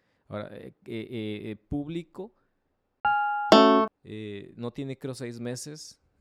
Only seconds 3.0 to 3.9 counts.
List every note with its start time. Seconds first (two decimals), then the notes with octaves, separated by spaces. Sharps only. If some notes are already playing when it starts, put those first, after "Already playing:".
3.05 G#5 F6
3.52 A3 C#4 F#4